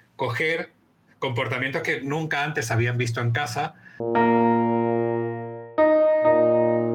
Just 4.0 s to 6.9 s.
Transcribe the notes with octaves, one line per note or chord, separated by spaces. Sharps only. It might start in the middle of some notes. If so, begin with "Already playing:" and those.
Already playing: A#2
A#3
D#4
A#2 D#4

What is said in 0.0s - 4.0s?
coger comportamientos que nunca antes habían visto en casa,